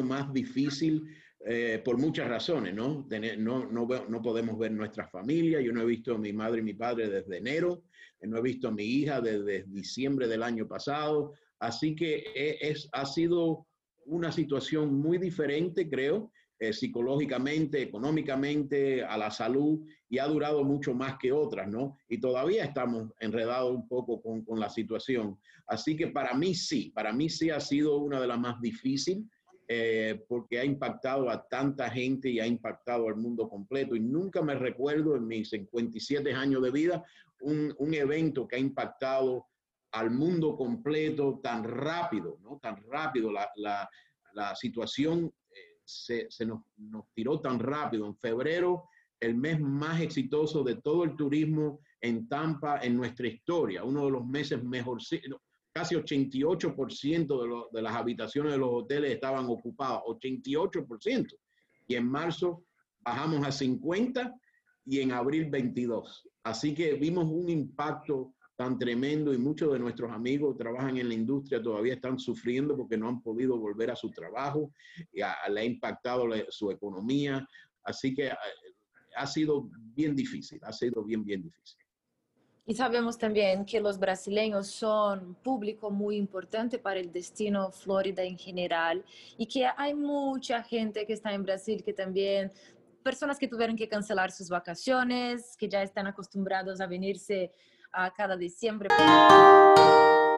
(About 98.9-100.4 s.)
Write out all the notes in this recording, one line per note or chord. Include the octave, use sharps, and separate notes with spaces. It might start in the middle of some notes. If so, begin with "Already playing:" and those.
Already playing: G#4 A#4
D#4
F4
G4
A#4